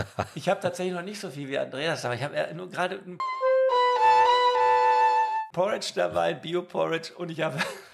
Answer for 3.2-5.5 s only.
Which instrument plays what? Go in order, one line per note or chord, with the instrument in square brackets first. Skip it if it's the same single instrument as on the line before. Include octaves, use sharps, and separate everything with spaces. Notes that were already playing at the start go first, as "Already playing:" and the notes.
Already playing: [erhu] C6
[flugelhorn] C5
[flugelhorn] B4 [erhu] B5
[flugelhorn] B4 [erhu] A5
[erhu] B5
A5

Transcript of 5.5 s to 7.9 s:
Porridge dabei, Bio-Porridge und ich habe